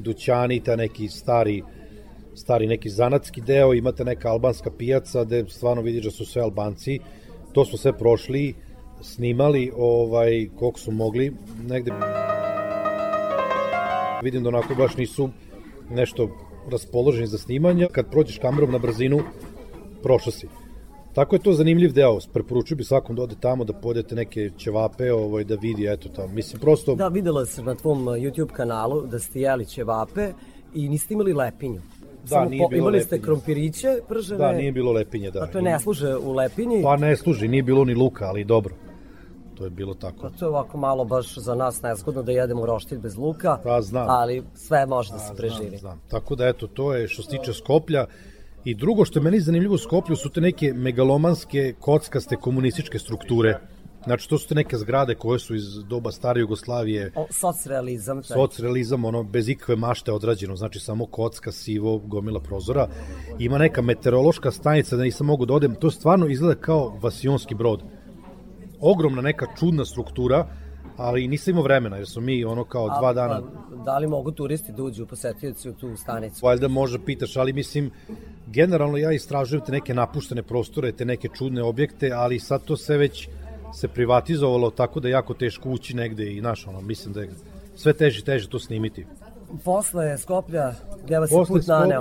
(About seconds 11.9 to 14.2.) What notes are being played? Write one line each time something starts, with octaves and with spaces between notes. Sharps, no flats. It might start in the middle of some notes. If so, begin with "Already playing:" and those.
Already playing: G#2 E3 G3 D#5
D#5
E5
D#5
E5
D#5
E5
D#5
E5
D#5
C#5
C5
C5
C#5
F5
F5
F#5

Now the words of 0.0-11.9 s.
dućani, ta neki stari, stari neki zanatski deo, imate neka albanska pijaca gde stvarno vidiš da su sve Albanci, to smo sve prošli, snimali ovaj, koliko su mogli, negde